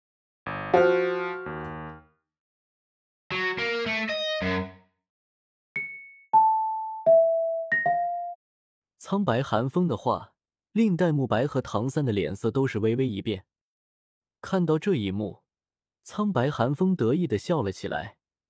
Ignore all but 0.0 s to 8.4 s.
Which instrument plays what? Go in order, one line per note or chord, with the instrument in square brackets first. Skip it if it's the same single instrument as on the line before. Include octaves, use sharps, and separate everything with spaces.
[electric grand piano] G1
[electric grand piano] F3 F6 [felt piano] F#4 C5
[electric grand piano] D#2
[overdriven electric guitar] F#3
A#3
A3
D#5
F#2
[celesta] C#7
A5
E5
A#6
F5